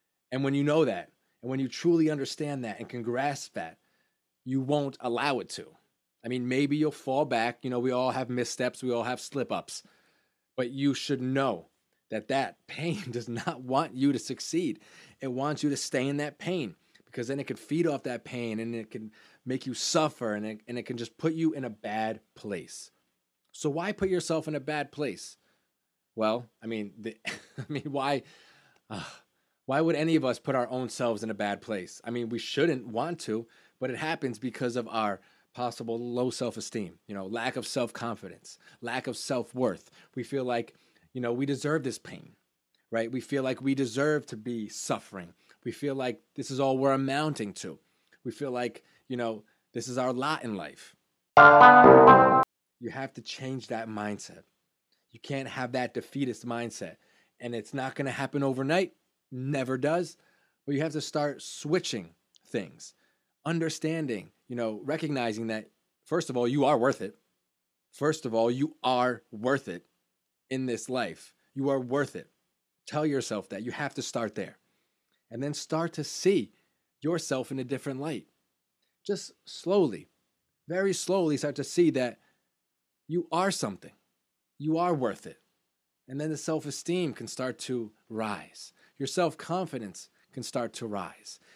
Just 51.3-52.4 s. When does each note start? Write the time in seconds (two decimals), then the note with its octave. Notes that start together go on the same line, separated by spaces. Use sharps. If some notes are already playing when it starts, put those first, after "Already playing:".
51.37 D3 F5
51.61 B3
51.84 C2
52.07 C4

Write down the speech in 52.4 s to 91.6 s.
You have to change that mindset. You can't have that defeatist mindset. And it's not going to happen overnight, never does. But you have to start switching things, understanding, you know, recognizing that, first of all, you are worth it. First of all, you are worth it in this life. You are worth it. Tell yourself that. You have to start there. And then start to see yourself in a different light. Just slowly, very slowly start to see that you are something you are worth it. And then the self esteem can start to rise. Your self confidence can start to rise.